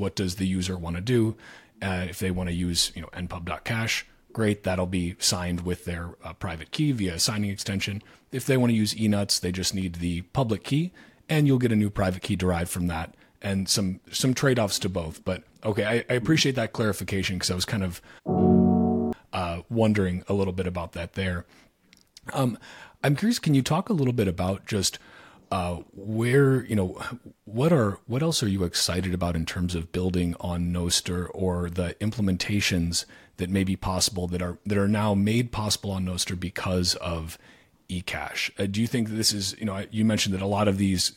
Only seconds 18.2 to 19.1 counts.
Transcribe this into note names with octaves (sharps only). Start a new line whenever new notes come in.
F#2 D3 F#3 A#3 D#4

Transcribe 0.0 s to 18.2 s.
What does the user want to do? Uh, if they want to use you know npub.cash great. That'll be signed with their uh, private key via a signing extension. If they want to use eNuts, they just need the public key, and you'll get a new private key derived from that, and some some trade offs to both. But okay, I, I appreciate that clarification because I was kind of